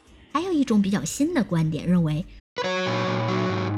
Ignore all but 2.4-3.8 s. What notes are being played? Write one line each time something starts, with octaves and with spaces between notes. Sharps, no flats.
B4
F#3 C#5
A#2
A#2
F#3
G#2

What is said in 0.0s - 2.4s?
还有一种比较新的观点认为。